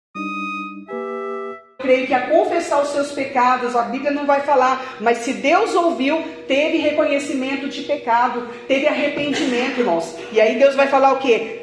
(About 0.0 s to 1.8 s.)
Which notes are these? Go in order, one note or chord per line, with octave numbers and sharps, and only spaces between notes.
G3 D4 D#4 D#6
A#3 G4 B4 E5 G#5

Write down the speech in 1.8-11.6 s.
creio que a confessar os seus pecados, a Bíblia não vai falar, mas se Deus ouviu, teve reconhecimento de pecado, teve arrependimento, irmãos. E aí Deus vai falar o que?